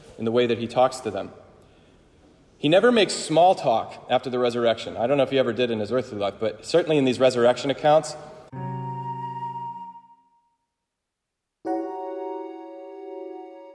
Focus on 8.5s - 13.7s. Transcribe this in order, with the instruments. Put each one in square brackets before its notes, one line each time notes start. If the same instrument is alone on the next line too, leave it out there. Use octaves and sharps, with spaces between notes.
[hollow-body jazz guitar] C3 F#3 [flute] A#5
[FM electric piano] E4 F#4 G4 C#5 F#5 A#5